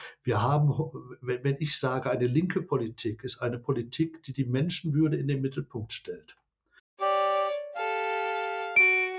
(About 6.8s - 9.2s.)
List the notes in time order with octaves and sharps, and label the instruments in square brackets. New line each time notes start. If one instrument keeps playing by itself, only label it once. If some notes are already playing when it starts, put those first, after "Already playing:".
[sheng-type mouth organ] G4 [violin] C#5 D5
[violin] G4 A4 [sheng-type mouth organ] F5
[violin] F#4 [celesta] D7